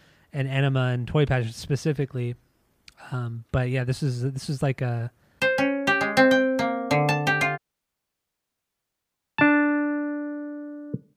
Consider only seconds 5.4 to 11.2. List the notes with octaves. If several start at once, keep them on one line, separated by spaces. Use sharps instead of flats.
C5
C#4
G4
G#3
C4
G5
A#3
D3
A5
G4
F4
D4 A5